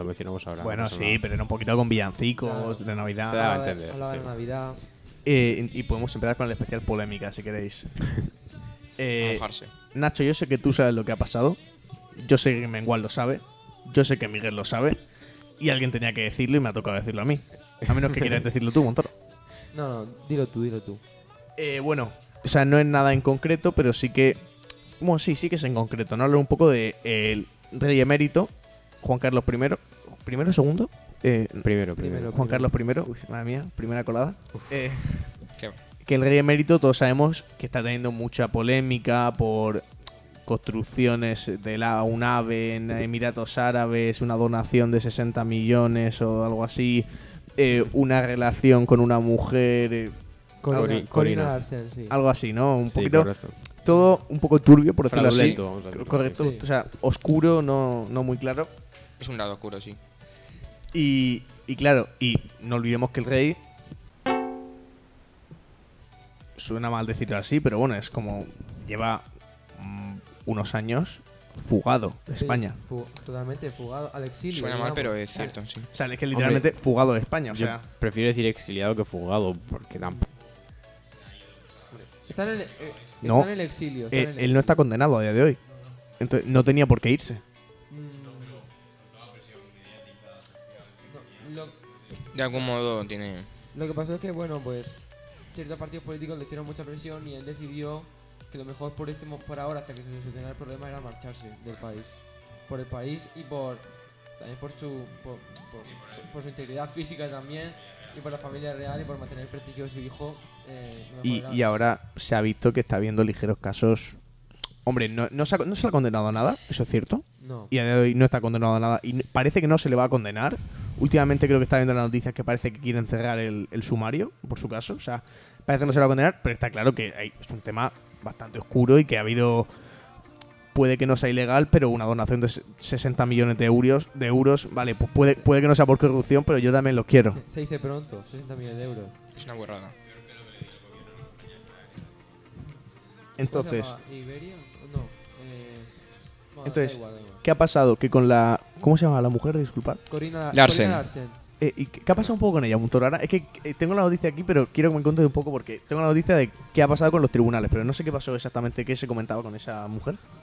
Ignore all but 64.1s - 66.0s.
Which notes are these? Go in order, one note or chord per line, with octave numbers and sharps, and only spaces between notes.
C4 F#4 A4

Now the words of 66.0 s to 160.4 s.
suena mal decirlo así, pero bueno, es como lleva mm, unos años fugado de Sí, España. fu- totalmente fugado al exilio. Suena mal, digamos. pero es cierto, sí. O sea, es que literalmente fugado de España. O Yo sea, prefiero decir exiliado que fugado, porque tampoco. Está en el, eh, No. está en el exilio. está en él, el él no está exilio. condenado a día de hoy. Entonces, no tenía por qué irse. Mm. No, De algún modo tiene. lo que pasó es que, bueno, pues ciertos partidos políticos le hicieron mucha presión y él decidió que lo mejor por este por ahora, hasta que se solucionara el problema, era marcharse del país. Por el país y por también por su por, por- por su integridad física también y por la familia real y por mantener el prestigio de su hijo. eh, Y, y ahora se ha visto que está habiendo ligeros casos. Hombre, no, no, se ha, no se le ha condenado a nada, eso es cierto. No. Y a día de hoy no está condenado a nada. Y parece que no se le va a condenar. Últimamente creo que está viendo las noticias que parece que quieren cerrar el, el sumario, por su caso. O sea, parece que no se le va a condenar, pero está claro que hay- es un tema bastante oscuro y que ha habido. Puede que no sea ilegal, pero una donación de se- 60 millones de euros, de euros vale, pues puede, puede que no sea por corrupción, pero yo también los quiero. Se dice pronto, 60 millones de euros. Es una burrada. ¿Cómo se Entonces, Entonces, da igual, da igual. ¿qué ha pasado? Que con la. ¿Cómo se llama la mujer? Disculpad. Corina Larsen. Corina Larsen. Eh, ¿y qué ha pasado un poco con ella, Montoro? Ahora es que eh, tengo la noticia aquí, pero quiero que me cuentes un poco porque tengo la noticia de qué ha pasado con los tribunales, pero no sé qué pasó exactamente, qué se comentaba con esa mujer.